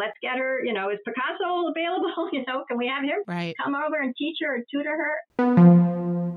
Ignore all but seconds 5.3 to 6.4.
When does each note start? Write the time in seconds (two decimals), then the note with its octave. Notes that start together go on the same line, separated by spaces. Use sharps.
5.39 B3
5.57 F3